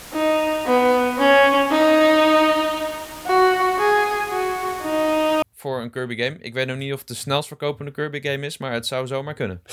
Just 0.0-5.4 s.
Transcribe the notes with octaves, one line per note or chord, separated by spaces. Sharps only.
D#4
B3
C#4
D#4
F#4
G#4
F#4
D#4